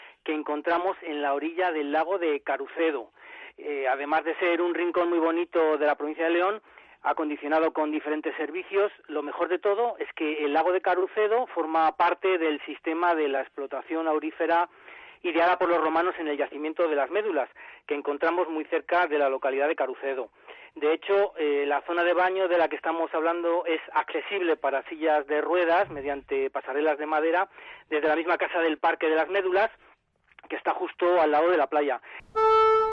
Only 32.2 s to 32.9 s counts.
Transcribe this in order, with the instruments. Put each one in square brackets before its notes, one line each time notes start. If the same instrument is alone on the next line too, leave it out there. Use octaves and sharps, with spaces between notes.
[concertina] A4